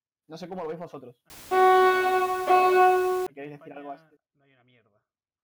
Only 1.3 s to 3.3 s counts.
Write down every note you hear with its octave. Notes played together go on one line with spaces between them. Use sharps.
F#4
F#4